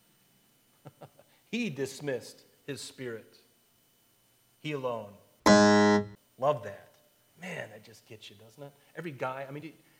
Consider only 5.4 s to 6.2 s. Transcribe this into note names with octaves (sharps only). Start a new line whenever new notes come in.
G#2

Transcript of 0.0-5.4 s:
he dismissed his spirit. He alone.